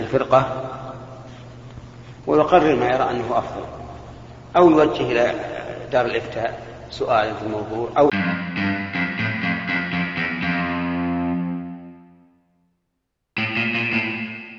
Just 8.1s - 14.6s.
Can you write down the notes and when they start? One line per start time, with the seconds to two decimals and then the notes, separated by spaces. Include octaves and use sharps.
8.13 G2
8.20 F2
8.57 G2
8.95 F2
9.19 A2
9.43 F2
9.69 F2
9.93 F2
10.17 E2
10.42 F2
13.38 A2
13.57 A#2
13.75 A#2
13.93 A2